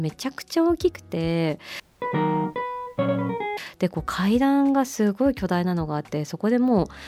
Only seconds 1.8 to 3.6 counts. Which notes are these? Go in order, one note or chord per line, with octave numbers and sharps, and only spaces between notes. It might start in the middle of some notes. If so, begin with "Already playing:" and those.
B4
D#3 F#3 A#3 A#4
B4
A#2 F#3 C#4 C#5
C#5
B4
A#4
G#4